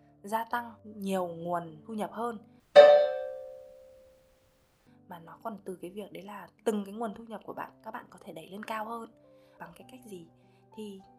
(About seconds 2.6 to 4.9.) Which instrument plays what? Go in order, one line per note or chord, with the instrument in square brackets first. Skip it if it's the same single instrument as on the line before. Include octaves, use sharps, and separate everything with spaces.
[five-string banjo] A4 C5 D5 F#5